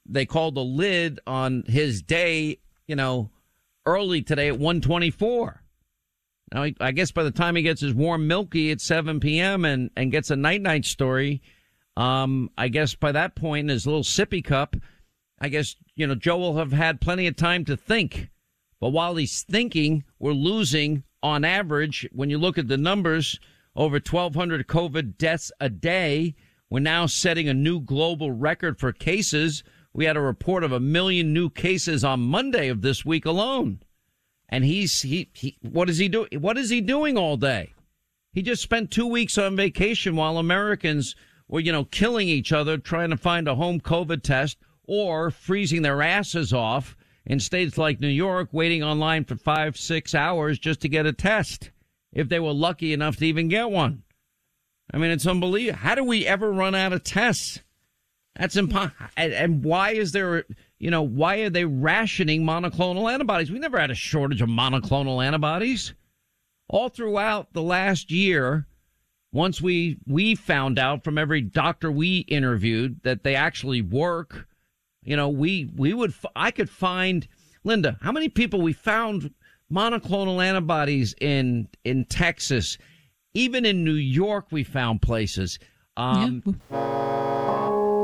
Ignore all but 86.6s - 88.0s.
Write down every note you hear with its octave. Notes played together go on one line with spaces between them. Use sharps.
A#2 C#3
G#3 C#5 A5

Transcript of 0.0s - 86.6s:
they called the lid on his day, you know, early today at 124. Now, I guess by the time he gets his warm milky at 7 p.m. and, and gets a night night story, um, I guess by that point in his little sippy cup, I guess, you know, Joe will have had plenty of time to think. But while he's thinking, we're losing on average. When you look at the numbers, over 1200 COVID deaths a day. We're now setting a new global record for cases. We had a report of a million new cases on Monday of this week alone. And he's, he, he, what is he doing? What is he doing all day? He just spent two weeks on vacation while Americans were, you know, killing each other trying to find a home COVID test or freezing their asses off in states like New York, waiting online for five, six hours just to get a test if they were lucky enough to even get one. I mean, it's unbelievable. How do we ever run out of tests? That's impossible. And, and why is there, you know, why are they rationing monoclonal antibodies? We never had a shortage of monoclonal antibodies. All throughout the last year, once we, we found out from every doctor we interviewed that they actually work, you know, we, we would, I could find, Linda, how many people we found monoclonal antibodies in, in Texas, even in New York, we found places. Um, yeah,